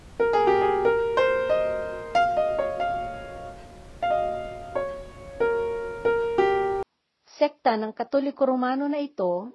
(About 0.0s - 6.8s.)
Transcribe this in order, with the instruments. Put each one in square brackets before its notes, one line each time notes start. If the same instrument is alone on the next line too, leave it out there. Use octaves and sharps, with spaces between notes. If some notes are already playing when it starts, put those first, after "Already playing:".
[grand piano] A#4
G#4
G4
G#4
A#4
C5
D#5
F5
D#5
C#5
F5
F5
D#5
C#5
A#4
A#4
G4